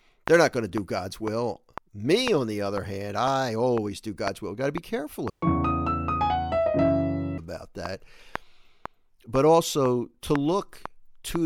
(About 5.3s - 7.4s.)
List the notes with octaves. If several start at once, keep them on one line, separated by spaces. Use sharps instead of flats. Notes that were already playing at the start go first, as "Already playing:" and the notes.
E2 C#3 E3 C#6
D#6
E6
D#6
G#5
F#5
E5
D#5
F#2 C#3 E3 E5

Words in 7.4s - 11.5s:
about that. But also to look to